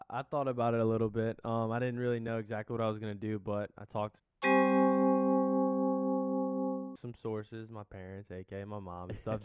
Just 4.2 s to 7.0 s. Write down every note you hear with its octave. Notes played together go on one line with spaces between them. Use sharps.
G3 C4 G4 C5 G#5 C#6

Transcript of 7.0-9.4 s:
some sources, my parents, aka my mom and stuff.